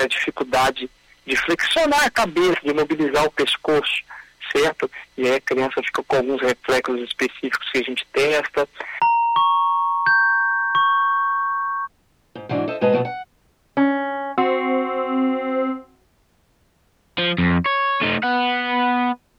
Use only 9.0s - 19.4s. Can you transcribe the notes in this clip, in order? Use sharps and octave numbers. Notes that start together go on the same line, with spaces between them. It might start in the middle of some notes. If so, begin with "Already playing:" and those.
A#5
C#6
G6
C#6
G#2
G#2 E3 F#3 D4
A4 C5 D#5 E5
G#2 B2 G#3 B4 D#5 A5
B2 D#3 F#3 A3 B3
F#5
C#4
C4 F#4
F3
F2
C#5
A3 D#4
B3 F#5